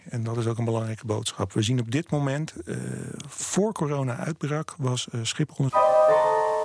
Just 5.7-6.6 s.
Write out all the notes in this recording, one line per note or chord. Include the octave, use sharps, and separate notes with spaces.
C5 D5 D#5 G5 B5 D#6
A4 F#5 A5 A#5 C6 C#6